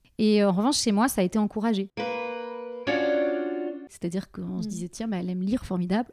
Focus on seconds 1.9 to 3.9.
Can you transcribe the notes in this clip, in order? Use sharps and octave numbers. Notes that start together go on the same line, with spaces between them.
A#3 B4
C#4 D4 F4 F#4 C#5 D5